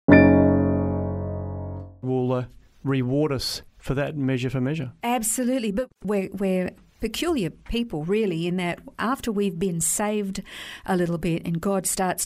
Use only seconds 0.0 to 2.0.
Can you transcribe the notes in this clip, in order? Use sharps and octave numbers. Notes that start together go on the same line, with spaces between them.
F#1 C#4 D#4 A6 D7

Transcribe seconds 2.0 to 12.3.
will uh, reward us for that measure for measure. Absolutely, but we're, we're peculiar people, really, in that after we've been saved a little bit and God starts